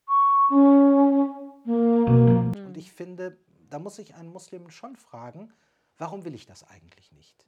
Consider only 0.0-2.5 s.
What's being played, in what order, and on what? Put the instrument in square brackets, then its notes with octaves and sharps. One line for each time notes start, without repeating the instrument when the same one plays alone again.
[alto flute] C#6
C#4
A#3
[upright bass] B2 [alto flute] A#3
[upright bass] F3 A3